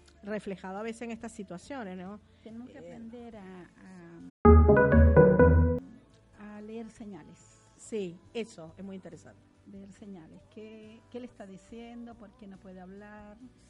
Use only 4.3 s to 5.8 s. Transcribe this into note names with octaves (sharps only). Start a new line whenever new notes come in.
D#2 G#4
C#3 G#3
B4
D#2 C#5
D#3 F#3 B4
E2 B4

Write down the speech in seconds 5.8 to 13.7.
a- a leer señales. Sí, eso es muy interesante. Leer señales. ¿Qué, qué le está diciendo? ¿Por qué no puede hablar?